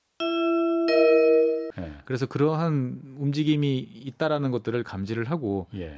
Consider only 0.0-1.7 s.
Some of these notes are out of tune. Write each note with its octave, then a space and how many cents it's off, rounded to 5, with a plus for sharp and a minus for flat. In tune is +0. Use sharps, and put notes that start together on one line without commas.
E4 +35 E5 -5
E4 +0 A#4 +20 D#5 +25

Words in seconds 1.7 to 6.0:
예. 그래서 그러한 움직임이 있다라는 것들을 감지를 하고 예.